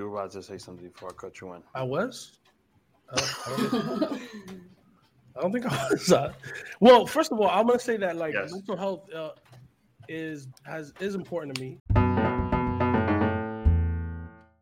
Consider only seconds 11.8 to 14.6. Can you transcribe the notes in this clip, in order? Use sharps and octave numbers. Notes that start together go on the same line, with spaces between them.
G#2
F#2 B2
A2
B2
F#2
E2 B2
F#2
B2
A2
G#2
A2
E2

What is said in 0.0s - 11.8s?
You were about to say something before I cut you in. I was. Uh, I, don't, think I was. Uh, well, first of all, I'm gonna say that like Yes. mental health uh, is has is important to me.